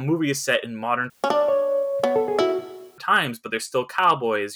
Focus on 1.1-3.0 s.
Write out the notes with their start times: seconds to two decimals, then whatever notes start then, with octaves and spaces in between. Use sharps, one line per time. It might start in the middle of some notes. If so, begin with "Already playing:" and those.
1.24 C#4
1.30 D4 D5
1.48 C#5
2.03 B3 C#5
2.16 A4
2.28 G#4
2.39 E4 F#4